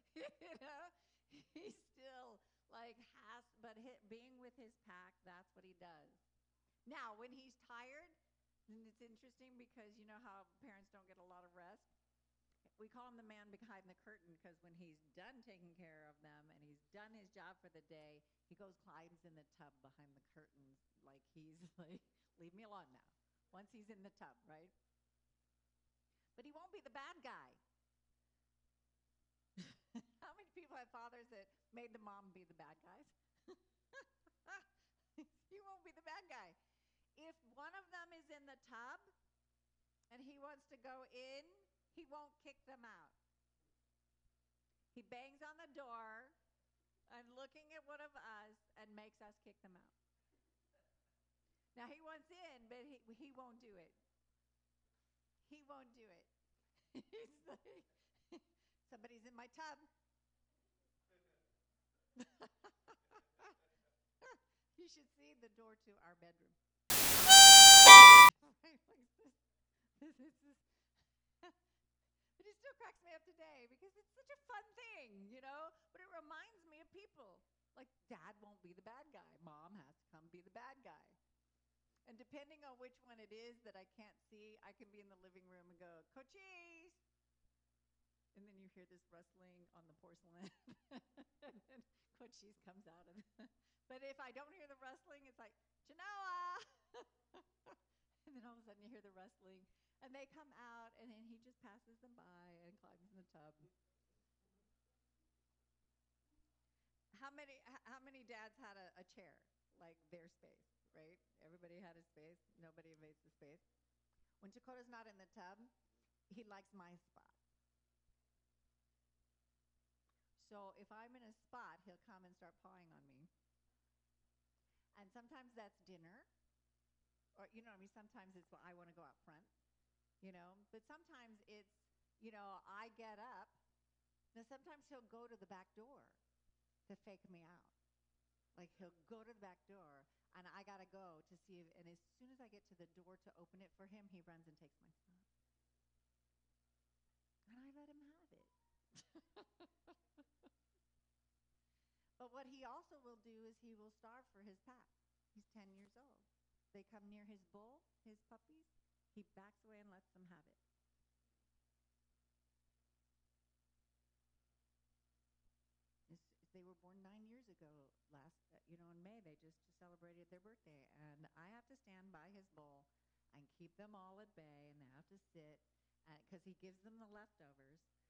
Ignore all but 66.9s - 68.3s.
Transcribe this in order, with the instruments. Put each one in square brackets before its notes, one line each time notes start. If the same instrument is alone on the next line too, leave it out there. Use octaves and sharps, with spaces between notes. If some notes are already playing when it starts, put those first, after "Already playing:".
[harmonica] G5
[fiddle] B5 D6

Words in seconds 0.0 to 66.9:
you know, he still like has, but hit, being with his pack, that's what he does. Now, when he's tired, and it's interesting because you know how parents don't get a lot of rest? We call him the man behind the curtain because when he's done taking care of them and he's done his job for the day, he goes climbs in the tub behind the curtains like he's like, leave me alone now. Once he's in the tub, right? But he won't be the bad guy. How many people have fathers that made the mom be the bad guys? he won't be the bad guy if one of them is in the tub and he wants to go in, he won't kick them out. He bangs on the door and looking at one of us and makes us kick them out. Now he wants in, but he, he won't do it. He won't do it. He's like, somebody's in my tub. you should see the door to our bedroom.